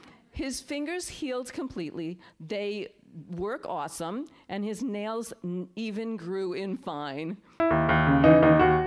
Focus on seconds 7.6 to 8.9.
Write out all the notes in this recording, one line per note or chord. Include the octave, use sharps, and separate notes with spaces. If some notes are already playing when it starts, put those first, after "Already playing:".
Already playing: E4
D#2
D#2
C#3
E3 D#4
D#2 D#4
D#2 F#4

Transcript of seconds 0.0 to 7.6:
His fingers healed completely. They work awesome, and his nails even grew in fine.